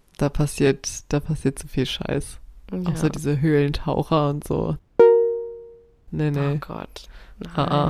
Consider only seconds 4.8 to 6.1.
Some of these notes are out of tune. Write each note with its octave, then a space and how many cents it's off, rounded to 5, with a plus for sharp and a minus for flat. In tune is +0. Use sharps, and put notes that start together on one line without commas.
F#4 +0 A#4 +0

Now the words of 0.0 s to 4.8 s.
Da passiert, da passiert zu viel Scheiß. Ja. Auch so diese Höhlentaucher und so.